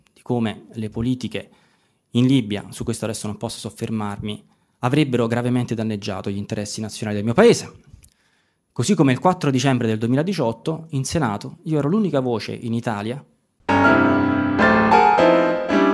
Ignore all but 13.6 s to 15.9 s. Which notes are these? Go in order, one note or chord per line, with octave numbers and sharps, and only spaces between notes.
G1 C#4 A#5
F1 G2 C3 E4 F6
D1 A1 A3 C5 F6 A6
G#4 A#4 F#5 G#5 A5
F3 B3 C4 D#4 E4
G3 C#4 D4 E4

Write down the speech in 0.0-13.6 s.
di come le politiche in Libia, su questo adesso non posso soffermarmi, avrebbero gravemente danneggiato gli interessi nazionali del mio paese. Così come il 4 dicembre del 2018 in Senato io ero l'unica voce in Italia,